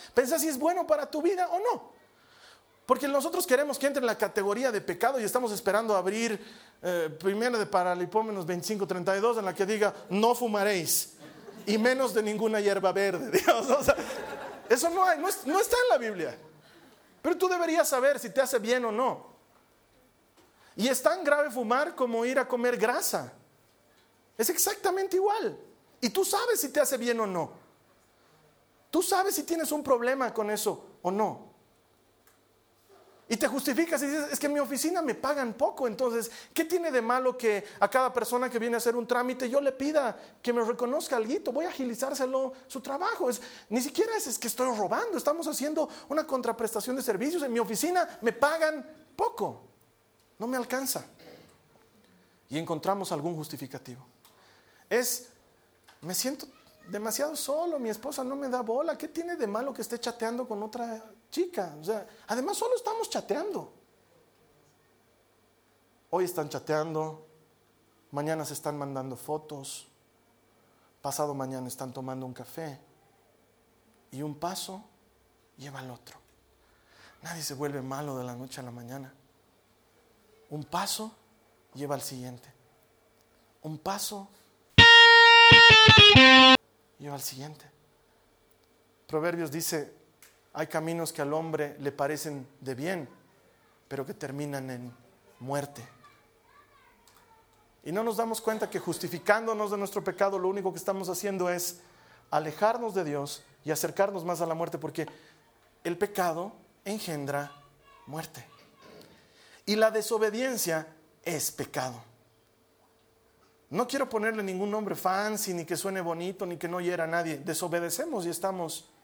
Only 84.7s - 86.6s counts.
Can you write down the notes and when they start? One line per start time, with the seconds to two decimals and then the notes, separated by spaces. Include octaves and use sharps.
84.79 A#4
85.52 A#4
85.71 A4
85.89 A4
85.99 G#4
86.16 C4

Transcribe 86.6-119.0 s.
lleva al siguiente. Proverbios dice, hay caminos que al hombre le parecen de bien, pero que terminan en muerte. Y no nos damos cuenta que justificándonos de nuestro pecado, lo único que estamos haciendo es alejarnos de Dios y acercarnos más a la muerte, porque el pecado engendra muerte. Y la desobediencia es pecado. No quiero ponerle ningún nombre fancy, ni que suene bonito, ni que no hiera a nadie. Desobedecemos y estamos